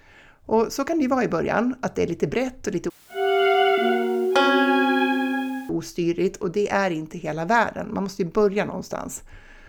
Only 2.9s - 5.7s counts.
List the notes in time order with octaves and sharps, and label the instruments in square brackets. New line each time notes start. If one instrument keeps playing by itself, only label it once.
[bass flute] G4 [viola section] F5 F#5
[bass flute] A#3 [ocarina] F#4
[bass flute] C4 [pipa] C#4 [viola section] G#5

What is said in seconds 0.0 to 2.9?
Och så kan det ju vara i början, att det är lite brett och lite